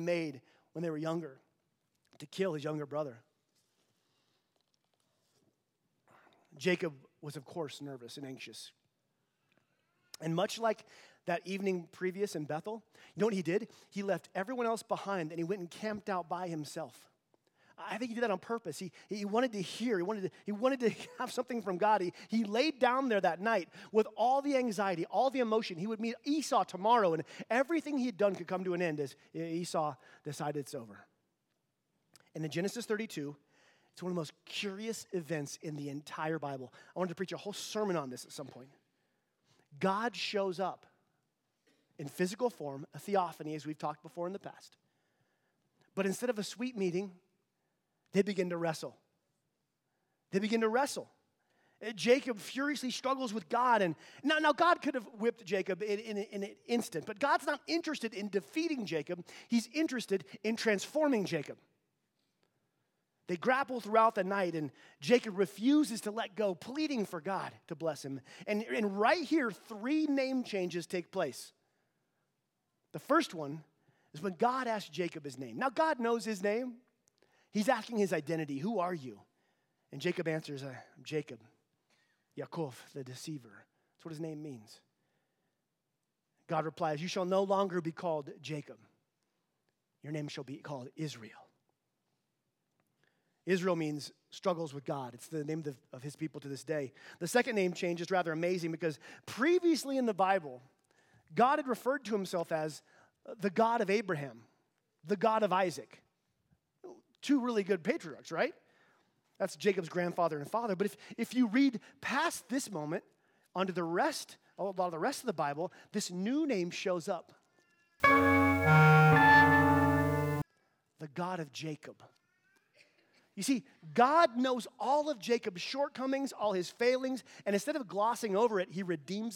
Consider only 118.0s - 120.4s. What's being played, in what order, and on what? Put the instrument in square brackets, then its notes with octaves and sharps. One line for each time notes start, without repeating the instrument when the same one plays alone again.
[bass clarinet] F#2 [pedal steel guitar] C#5
[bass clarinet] D#3
[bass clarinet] F#2 [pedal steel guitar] D3 A5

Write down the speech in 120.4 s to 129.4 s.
the God of Jacob. You see, God knows all of Jacob's shortcomings, all his failings, and instead of glossing over it, he redeems